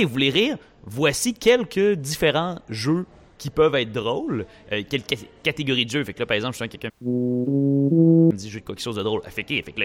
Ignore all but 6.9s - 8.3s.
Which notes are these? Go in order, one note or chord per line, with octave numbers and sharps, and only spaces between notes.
B2
C#3
E3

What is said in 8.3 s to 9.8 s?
me dit jeu de quelque chose de drôle. Que, fait que là,